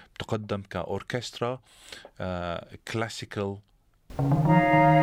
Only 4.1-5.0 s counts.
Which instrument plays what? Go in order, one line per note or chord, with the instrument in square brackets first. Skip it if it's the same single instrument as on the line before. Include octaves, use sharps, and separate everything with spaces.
[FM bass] C#3
D#3
[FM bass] F3 [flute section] D#4 C#5 F5 A#5
[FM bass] D#3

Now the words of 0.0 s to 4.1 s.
تقدم كأوركسترا classical